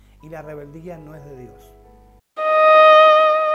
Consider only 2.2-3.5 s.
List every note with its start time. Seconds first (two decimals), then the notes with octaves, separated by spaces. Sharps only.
2.43 D#5